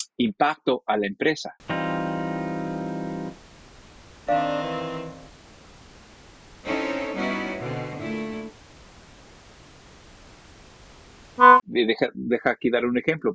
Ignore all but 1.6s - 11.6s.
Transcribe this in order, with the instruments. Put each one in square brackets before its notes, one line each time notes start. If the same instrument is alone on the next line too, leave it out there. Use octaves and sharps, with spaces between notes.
[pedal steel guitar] E3 G3 C4 D#4 F4
[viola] D#3 C4 [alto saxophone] D4 [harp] D5 [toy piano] F5
[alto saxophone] E3
[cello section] C4 C#4 D#4 E4 A4 C#5
G3 B3 C#4 D#4 E4 F#4
B2 D3 C4
A#2 A3 E4
[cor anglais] B3 [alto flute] C6